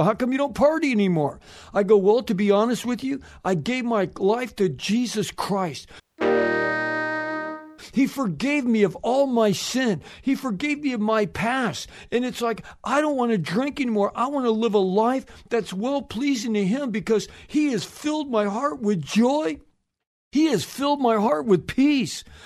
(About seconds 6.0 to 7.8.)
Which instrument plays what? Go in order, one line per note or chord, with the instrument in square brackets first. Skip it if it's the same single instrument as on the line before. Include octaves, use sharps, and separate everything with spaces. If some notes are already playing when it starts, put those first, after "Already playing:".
[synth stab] A#2 G3 [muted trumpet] D#4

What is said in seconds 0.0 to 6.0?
How come you don't party anymore? I go, well, to be honest with you, I gave my life to Jesus Christ.